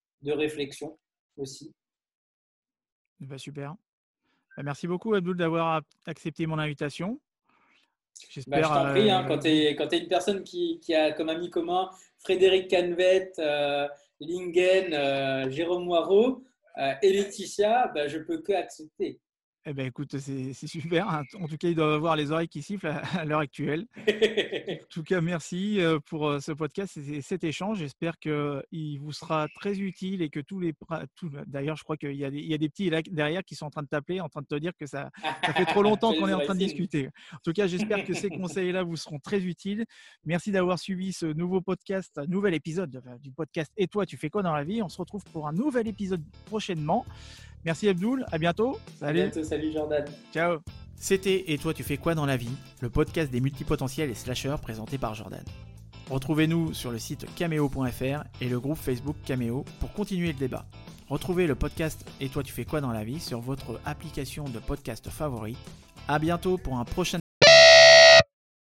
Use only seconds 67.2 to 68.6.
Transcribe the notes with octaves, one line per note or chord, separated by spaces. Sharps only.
D5 E5